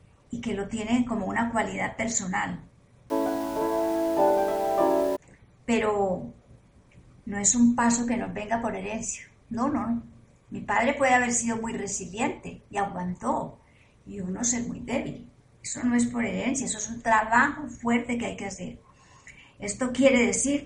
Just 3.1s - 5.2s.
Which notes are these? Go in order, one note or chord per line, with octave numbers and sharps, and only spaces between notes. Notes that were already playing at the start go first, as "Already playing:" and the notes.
Already playing: A3 C#4 E4
F#5
A3
E4
G3 D4 A5
F#5
G5
E5
F#3 C#4 E4 D5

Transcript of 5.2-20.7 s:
pero no es un paso que nos venga por herencia. No, no. Mi padre puede haber sido muy resiliente y aguantó, y uno ser muy débil. Eso no es por herencia, eso es un trabajo fuerte que hay que hacer. Esto quiere decir